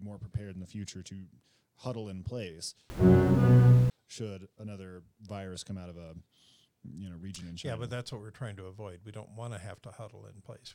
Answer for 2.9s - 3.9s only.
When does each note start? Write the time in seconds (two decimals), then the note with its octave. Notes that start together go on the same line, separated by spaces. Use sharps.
3.00 C2 F#2 B2 F#3
3.39 B2 B3